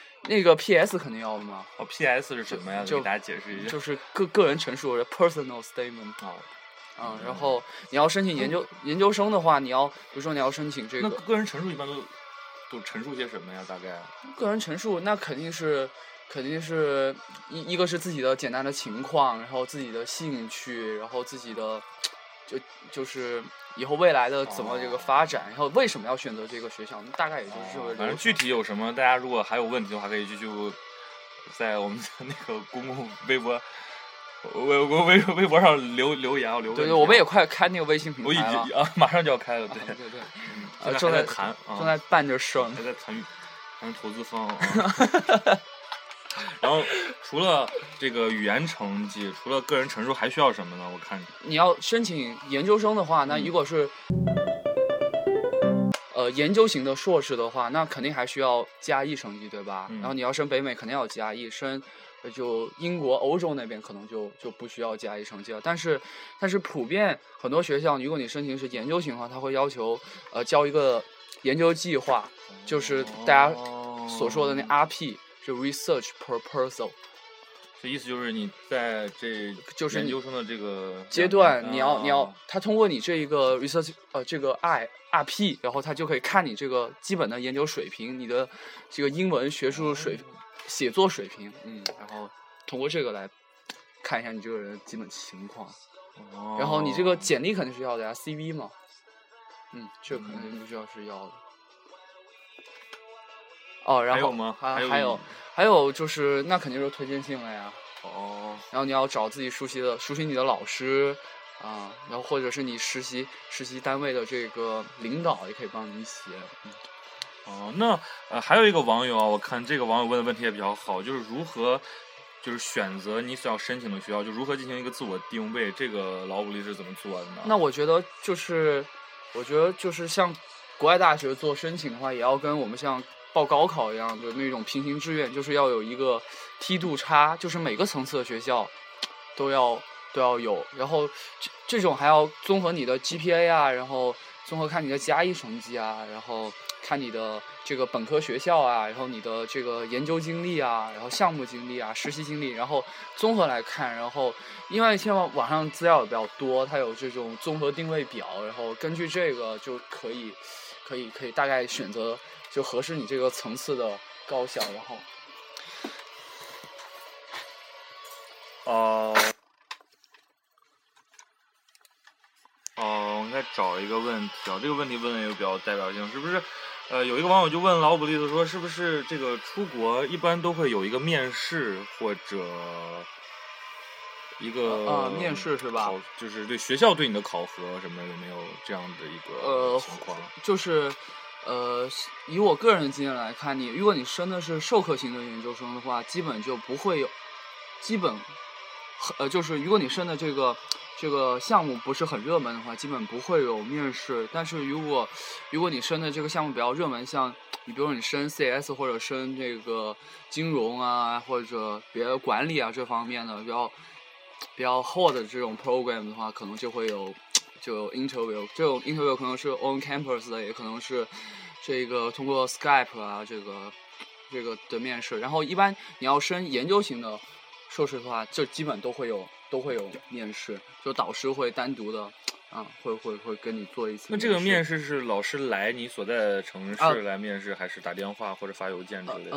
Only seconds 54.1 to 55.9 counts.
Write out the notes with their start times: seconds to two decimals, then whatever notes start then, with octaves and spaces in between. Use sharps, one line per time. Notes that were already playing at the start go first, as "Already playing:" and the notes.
Already playing: E2 C3 F#3
54.27 E5
54.37 D5
54.47 E5
54.66 D5
54.77 C5
54.90 D5
55.01 D5
55.14 E5
55.27 G4
55.35 A4
55.44 B4
55.53 C5
55.62 C2 C3 G3 C4 D5